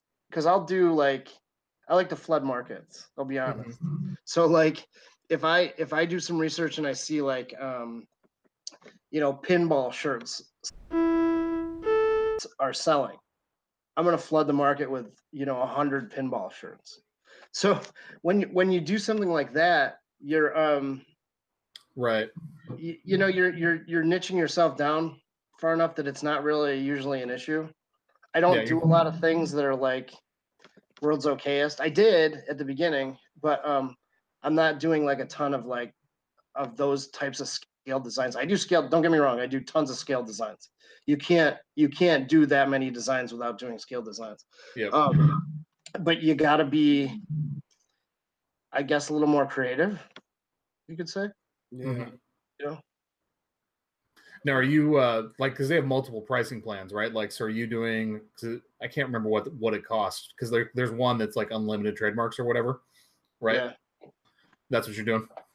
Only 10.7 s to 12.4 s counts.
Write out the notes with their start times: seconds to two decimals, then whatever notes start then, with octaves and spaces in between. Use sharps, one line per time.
10.92 E4
11.85 A4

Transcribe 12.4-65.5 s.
are selling, I'm gonna flood the market with you know a hundred pinball shirts. So when you, when you do something like that, you're um right. You, you know you're you're you're niching yourself down far enough that it's not really usually an issue. I don't yeah, do a lot of things that are like world's okayest. I did at the beginning, but um, I'm not doing like a ton of like of those types of scale designs. I do scale. Don't get me wrong. I do tons of scale designs. You can't you can't do that many designs without doing scale designs. Yeah. Um, but you got to be, I guess, a little more creative. You could say. Yeah. Mm-hmm. You know. Now, are you uh, like because they have multiple pricing plans, right? Like, so are you doing? I can't remember what what it costs because there, there's one that's like unlimited trademarks or whatever, right? Yeah. That's what you're doing.